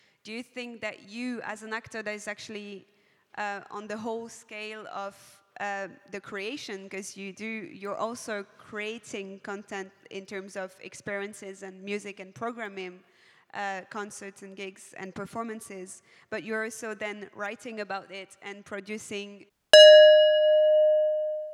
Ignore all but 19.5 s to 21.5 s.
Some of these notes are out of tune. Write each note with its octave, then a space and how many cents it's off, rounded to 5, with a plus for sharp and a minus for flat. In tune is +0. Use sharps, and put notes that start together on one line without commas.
D#5 -25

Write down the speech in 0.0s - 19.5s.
do you think that you, as an actor that is actually uh, on the whole scale of uh, the creation because you do you're also creating content in terms of experiences and music and programming uh, concerts and gigs and performances but you're also then writing about it and producing